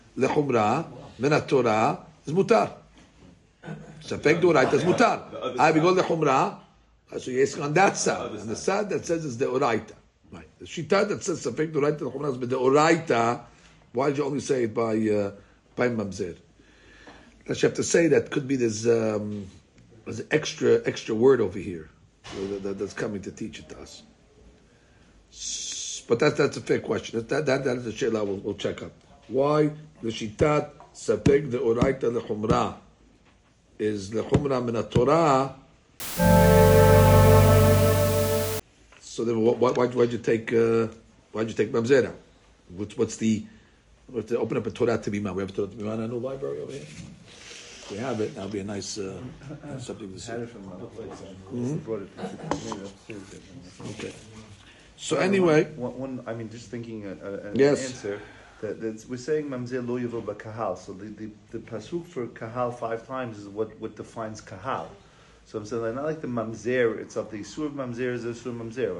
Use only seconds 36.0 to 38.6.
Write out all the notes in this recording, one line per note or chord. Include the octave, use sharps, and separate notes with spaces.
G1 F3 A3 D5